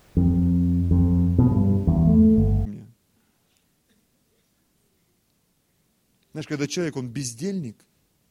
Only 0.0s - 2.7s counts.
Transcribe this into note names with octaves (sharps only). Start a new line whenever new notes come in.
F2
F2
B2
G2
E2
A3
G1